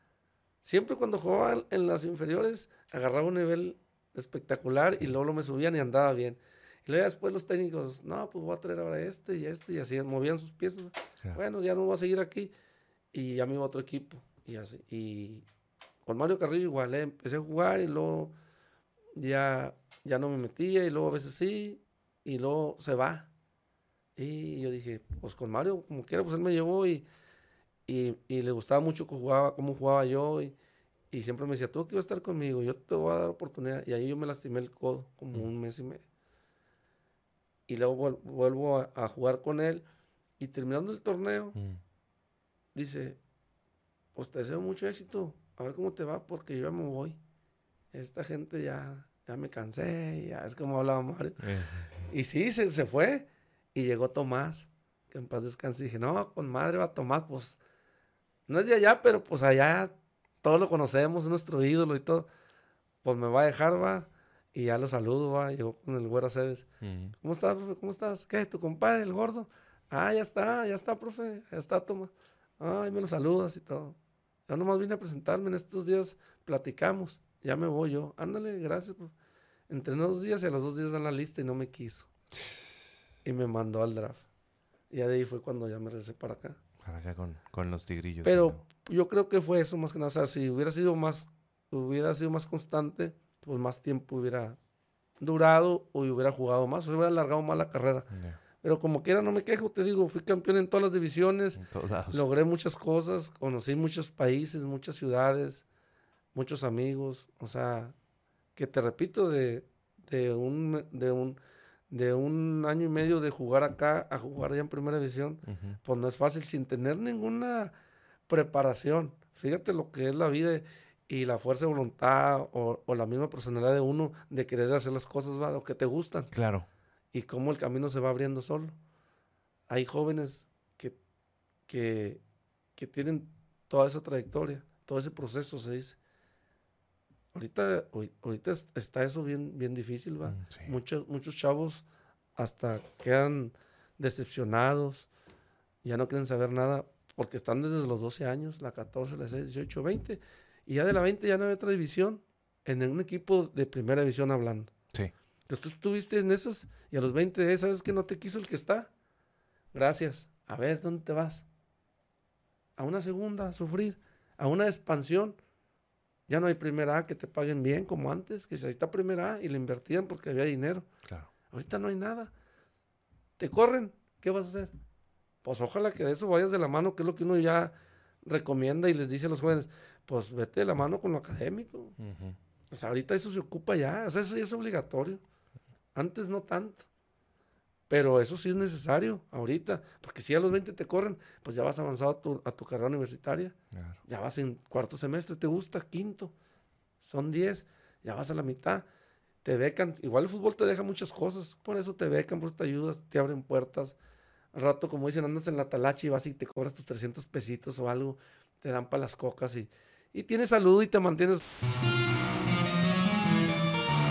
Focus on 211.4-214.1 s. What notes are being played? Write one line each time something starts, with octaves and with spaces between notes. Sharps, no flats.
B2
F4
B1
F3
D#5
F#3
G#3
E3
D5
A#4
D2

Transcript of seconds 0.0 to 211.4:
Siempre cuando jugaba en- en las inferiores agarraba un nivel espectacular y luego lo me subían y andaba bien. Y luego ya después los técnicos, no, pues voy a traer ahora este y este y así movían sus. Claro. Bueno, ya no voy a seguir aquí. Y ya me iba a otro equipo. Y así. Y con Mario Carrillo igual, ¿eh? empecé a jugar y luego ya, ya no me metía y luego a veces sí y luego se va. Y yo dije, pues con Mario, como quiera, pues él me llevó y, y, y le gustaba mucho cómo jugaba, cómo jugaba yo y, y siempre me decía, tú aquí vas a estar conmigo, yo te voy a dar oportunidad. Y ahí yo me lastimé el codo como un mes y medio. Y luego vuel- vuelvo a, a jugar con él y terminando el torneo, Ujú. dice, pues te deseo mucho éxito, a ver cómo te va, porque yo ya me voy. Esta gente ya, ya me cansé, ya es como hablaba Mario. Eh, Y sí, se, se fue. Y llegó Tomás, que en paz descanse. Y dije, no, con madre va Tomás, pues no es de allá, pero pues allá todos lo conocemos, es nuestro ídolo y todo. Pues me va a dejar, va. Y ya lo saludo, va. Llegó con el güero Aceves. ujú. ¿Cómo estás, profe? ¿Cómo estás? ¿Qué? ¿Tu compadre, el gordo? Ah, ya está, ya está, profe. Ya está, Tomás. Ay, me lo saludas y todo. Yo nomás vine a presentarme en estos días, platicamos. Ya me voy yo. Ándale, gracias, profe. Entrené dos días y a los dos días dan la lista y no me quiso. Y me mandó al draft. Y de ahí fue cuando ya me regresé para acá. Para acá con, con los tigrillos. Pero yo creo que fue eso más que nada. O sea, si hubiera sido más, hubiera sido más constante, pues más tiempo hubiera durado o hubiera jugado más, o hubiera alargado más la carrera. Pero como quiera, no me quejo, te digo, fui campeón en todas las divisiones, logré muchas cosas, conocí muchos países, muchas ciudades, muchos amigos, o sea, que te repito, de, de, un, de, un, de un año y medio de jugar acá a jugar ya en primera división, pues no es fácil sin tener ninguna preparación. Fíjate lo que es la vida y la fuerza de voluntad o, la misma personalidad de uno de querer hacer las cosas lo que te gustan. Claro y cómo el camino se va abriendo solo. Hay jóvenes que, que, que tienen toda esa trayectoria, todo ese proceso, se dice. Ahorita, ahorita está eso bien, bien difícil, ¿va? Mm, muchos, muchos chavos hasta quedan decepcionados, ya no quieren saber nada, porque están desde los 12 años, la 14, la 16, 18, 20, y ya de la 20 ya no hay otra división, en un equipo de primera división hablando. Sí. Entonces tú estuviste en esas y a los 20, ¿sabes que no te quiso el que está? Gracias. A ver, ¿dónde te vas? A una segunda, a sufrir. A una expansión. Ya no hay primera A que te paguen bien como antes, que si ahí está primera A y le invertían porque había dinero. Claro. Ahorita no hay nada. Te corren, ¿qué vas a hacer? Pues ojalá que de eso vayas de la mano, que es lo que uno ya recomienda y les dice a los jóvenes, pues vete de la mano con lo académico. Pues ahorita eso se ocupa ya, o sea, eso ya es obligatorio. Antes no tanto. Pero eso sí es necesario ahorita, porque si a los 20 te corren, pues ya vas avanzado a tu, a tu carrera universitaria. Ya vas en cuarto semestre, te gusta, quinto. Son 10, ya vas a la mitad. Te becan, igual el fútbol te deja muchas cosas, por eso te becan, por eso te ayudas, te abren puertas. Al rato, como dicen, andas en la talacha y vas y te cobras tus 300 pesitos o algo, te dan para las cocas y, y tienes salud y te mantienes.